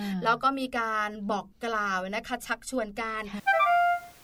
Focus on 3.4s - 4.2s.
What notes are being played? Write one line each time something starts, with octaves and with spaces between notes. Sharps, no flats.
G5
E5
D6
F5